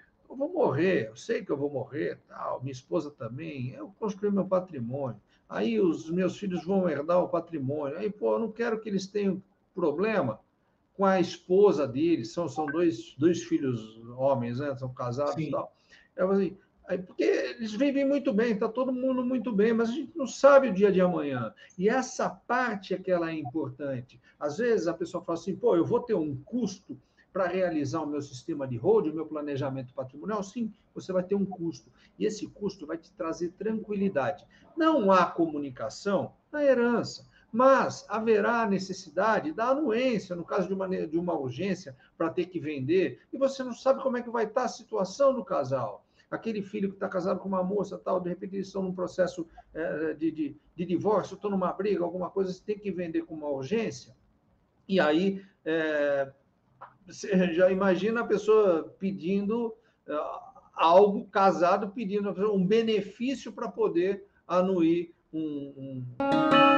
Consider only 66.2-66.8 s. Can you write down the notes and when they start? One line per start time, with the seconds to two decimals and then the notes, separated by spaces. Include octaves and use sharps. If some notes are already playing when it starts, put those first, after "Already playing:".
Already playing: C#4
66.32 D#4
66.51 C#4 C#6 E6 A6 D#7 F#7